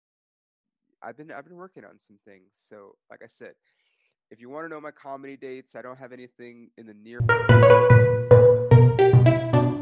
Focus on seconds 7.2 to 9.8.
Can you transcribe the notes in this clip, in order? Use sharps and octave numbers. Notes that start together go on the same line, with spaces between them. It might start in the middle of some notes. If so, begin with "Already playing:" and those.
Already playing: A#2
A#4
A#2 B4
C#5
B4
A#2 B4
A#2 B4
B2 A#4
G4
B2
E4
B2 D4